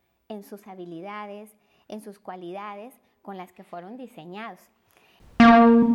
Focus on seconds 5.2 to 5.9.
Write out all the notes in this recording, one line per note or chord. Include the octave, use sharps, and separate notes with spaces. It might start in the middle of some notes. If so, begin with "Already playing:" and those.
A#3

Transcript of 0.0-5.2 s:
en sus habilidades, en sus cualidades con las que fueron diseñados.